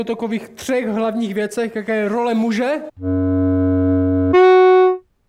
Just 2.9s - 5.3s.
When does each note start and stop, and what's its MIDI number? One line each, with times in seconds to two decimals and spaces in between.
2.99 4.31 42
4.33 4.91 66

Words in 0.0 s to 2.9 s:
o takových třech hlavních věcech, jaká je role muže,